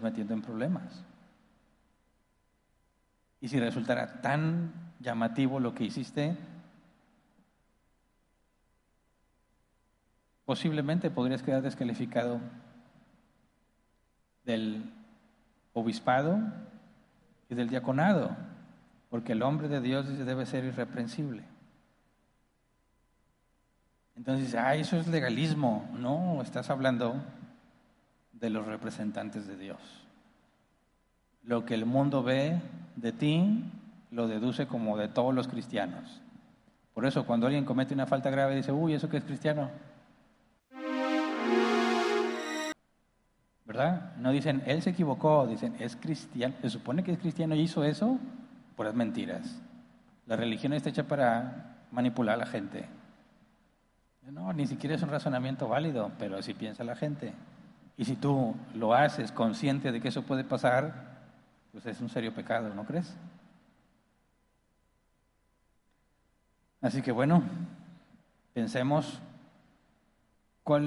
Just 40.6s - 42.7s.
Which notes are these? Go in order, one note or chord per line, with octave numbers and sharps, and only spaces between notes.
C4 D#4
A#3 F4 F#4 G#4
D#4 A#6 B6